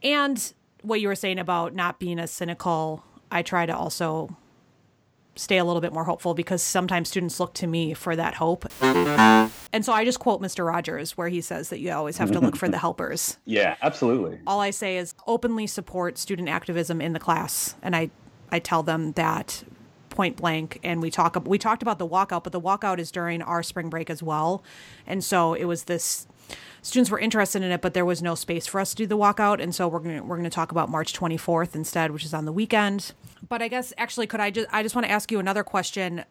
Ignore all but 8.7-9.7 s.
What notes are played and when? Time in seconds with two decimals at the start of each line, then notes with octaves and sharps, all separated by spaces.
8.82 C3
8.93 F2
9.05 D3
9.17 A2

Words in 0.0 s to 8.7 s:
And what you were saying about not being as cynical i try to also stay a little bit more hopeful because sometimes students look to me for that hope.